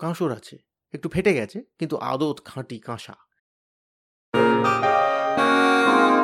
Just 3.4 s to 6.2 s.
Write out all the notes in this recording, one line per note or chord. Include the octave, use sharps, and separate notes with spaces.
A#2 C#3 A#4 C5
G4 D6 D#6
C#3 D#5 F5 G5
A#3 C#4 F#4 F#5 G5
G#3 C4 D#4 F4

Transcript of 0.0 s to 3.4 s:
কাঁসর আছে। একটু ফেটে গেছে, কিন্তু আদত খাঁটি কাঁসা।